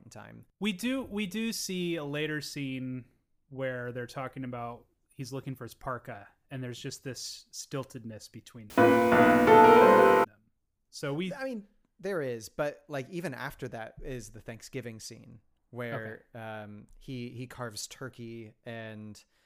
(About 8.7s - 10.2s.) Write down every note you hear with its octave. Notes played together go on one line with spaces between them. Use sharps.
A#2 B4
B1 B4
B1 A4
A#4
B4
G3 C5
B4